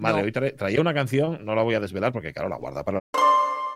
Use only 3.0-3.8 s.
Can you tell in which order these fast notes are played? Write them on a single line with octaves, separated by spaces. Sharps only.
C5 C6 D5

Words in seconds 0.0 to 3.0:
Madre, hoy traía una canción, no la voy a desvelar porque, claro, la guarda para